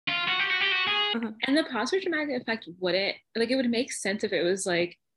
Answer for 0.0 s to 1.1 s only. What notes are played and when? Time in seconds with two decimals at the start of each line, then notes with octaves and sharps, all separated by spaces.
0.08 F4
0.28 F#4
0.39 G4
0.50 F#4
0.61 G4
0.71 F#4
0.87 G#4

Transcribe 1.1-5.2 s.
and the pause for dramatic effect wouldn't like it would make sense if it was like